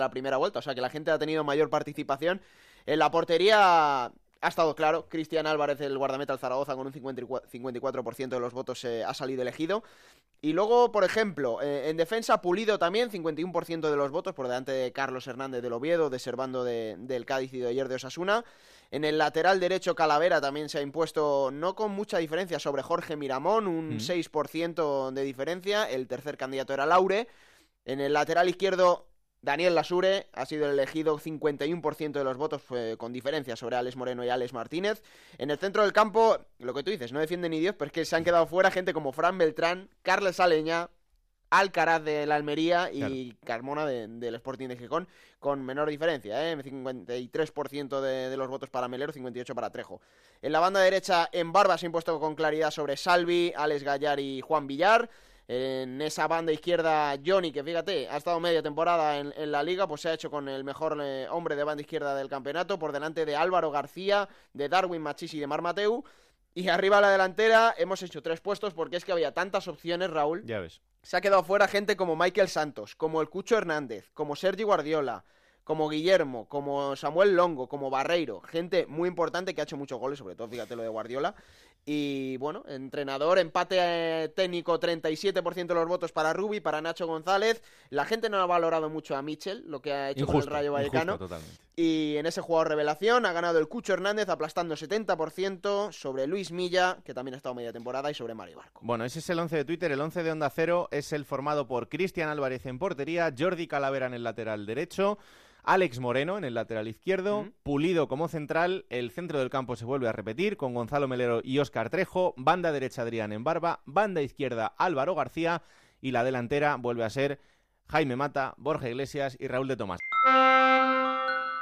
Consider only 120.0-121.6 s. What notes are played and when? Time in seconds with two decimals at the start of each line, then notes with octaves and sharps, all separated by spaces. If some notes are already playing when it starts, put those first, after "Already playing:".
Already playing: C7
120.12 E6
120.25 C4
120.36 F7
120.60 D6
120.82 F6
121.05 D6
121.28 F#6